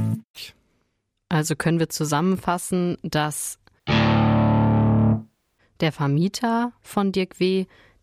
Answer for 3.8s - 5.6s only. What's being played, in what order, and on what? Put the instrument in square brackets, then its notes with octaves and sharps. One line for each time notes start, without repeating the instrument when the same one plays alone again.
[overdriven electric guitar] D2 A2